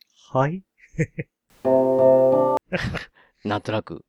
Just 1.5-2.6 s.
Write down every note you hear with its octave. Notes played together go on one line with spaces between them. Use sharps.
C3
C3
D4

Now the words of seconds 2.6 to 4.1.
なんとなく。